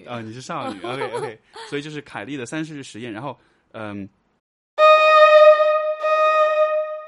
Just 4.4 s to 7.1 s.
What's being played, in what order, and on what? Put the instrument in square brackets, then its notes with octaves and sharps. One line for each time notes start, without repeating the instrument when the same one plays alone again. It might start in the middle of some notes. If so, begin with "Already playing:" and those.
[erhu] D#5
D#5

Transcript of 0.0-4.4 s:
啊、你是少女， OK OK，所以就是凯丽的三十日实验。然后，嗯，